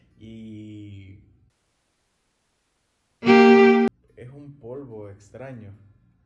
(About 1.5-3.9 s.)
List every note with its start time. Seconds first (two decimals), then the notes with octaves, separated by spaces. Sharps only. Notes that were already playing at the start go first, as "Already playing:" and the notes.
3.24 A#3 G4